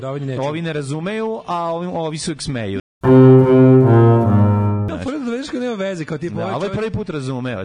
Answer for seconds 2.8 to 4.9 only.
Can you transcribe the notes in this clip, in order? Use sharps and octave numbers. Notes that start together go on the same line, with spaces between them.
C3
C3
A#2
G#2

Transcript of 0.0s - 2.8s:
da ovi ne čuju. Ovi ne razumeju, a ovi, ovi se uvijek smeju.